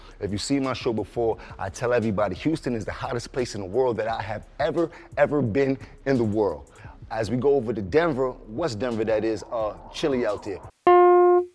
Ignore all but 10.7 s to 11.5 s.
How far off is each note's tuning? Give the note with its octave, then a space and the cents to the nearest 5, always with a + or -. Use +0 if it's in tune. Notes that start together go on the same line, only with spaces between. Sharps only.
F4 +30